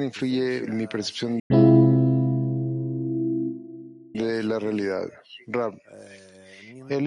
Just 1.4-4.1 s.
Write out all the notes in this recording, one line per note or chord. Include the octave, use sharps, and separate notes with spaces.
C3 G#3 C4 E4 F4